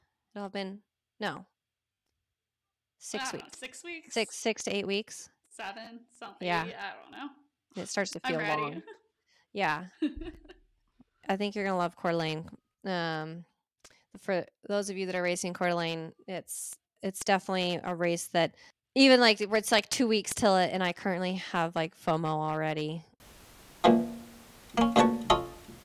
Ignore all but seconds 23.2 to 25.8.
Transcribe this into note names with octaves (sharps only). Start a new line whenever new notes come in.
C#2 A#2 E3 F3
A#3 C#4
D2 A#2 C#3 B4 A5 C#6
C#4 F4 A4 D#5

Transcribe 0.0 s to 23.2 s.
It'll have been, no, six weeks. Six weeks. Six, six to eight weeks. Seven. Something. Yeah. I don't know. It starts to feel long. Yeah. I think you're gonna love Coeur d'Alene. Um, for those of you that are racing Coeur d'Alene, it's it's definitely a race that even like it's like two weeks till it, and I currently have like FOMO already.